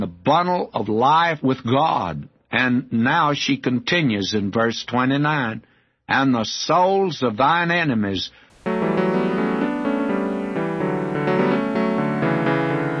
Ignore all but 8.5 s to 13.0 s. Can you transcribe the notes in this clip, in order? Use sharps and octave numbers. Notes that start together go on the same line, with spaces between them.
F#3 A3
E3 G3
F#3 A3
G3 B3
B3
A3 C#4
B3 D4
A3 C#4
C#4
G3 B3
E3 G3
D3 F#3
D3
F#3 A3
G3 B3
A3 C#4
F#3 A3
D3
C#3 E3
C#3 E3
D3